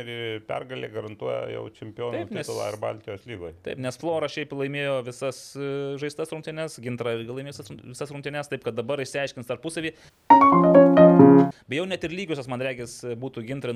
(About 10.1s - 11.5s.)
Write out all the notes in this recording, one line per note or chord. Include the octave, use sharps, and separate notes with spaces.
C#4 A#5
C#6
F3 C6
D#5
C#4 C#5
F3 D#5
C#3